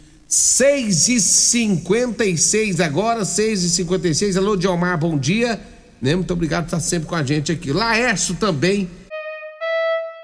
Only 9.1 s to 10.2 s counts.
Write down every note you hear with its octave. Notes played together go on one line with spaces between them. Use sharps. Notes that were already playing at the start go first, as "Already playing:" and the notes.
Already playing: D#5
E5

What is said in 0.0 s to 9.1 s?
6 e 56 agora, 6 e 56 Alô, Diomar, bom dia. Né? Muito obrigado por estar sempre com a gente aqui. Laércio também